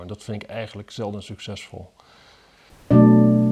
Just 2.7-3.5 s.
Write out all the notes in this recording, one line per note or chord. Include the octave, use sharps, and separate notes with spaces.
B2 F#3 A3 D4 D5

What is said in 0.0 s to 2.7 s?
En dat vind ik eigenlijk zelden succesvol.